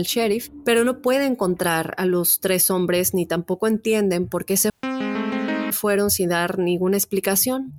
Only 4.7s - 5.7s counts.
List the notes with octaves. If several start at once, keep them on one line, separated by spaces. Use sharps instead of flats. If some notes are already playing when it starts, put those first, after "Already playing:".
C4
G#3
A3
C4
D#4